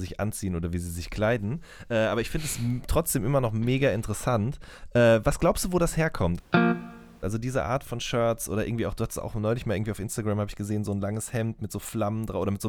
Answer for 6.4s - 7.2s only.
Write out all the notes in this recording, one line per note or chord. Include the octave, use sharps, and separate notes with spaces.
F3 A#3